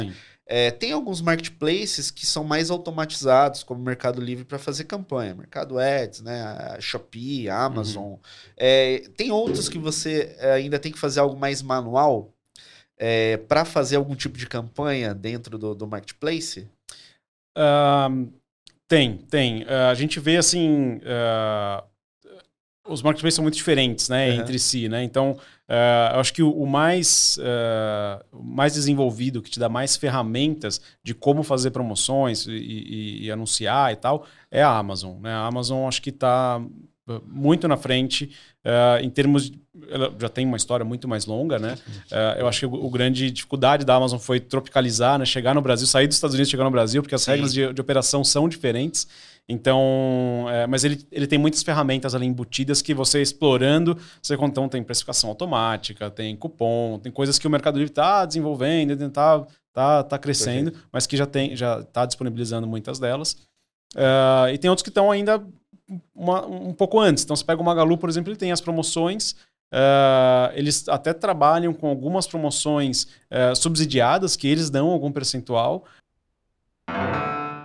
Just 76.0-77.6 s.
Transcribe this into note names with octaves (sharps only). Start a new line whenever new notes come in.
E2
G2
C3
A2
D3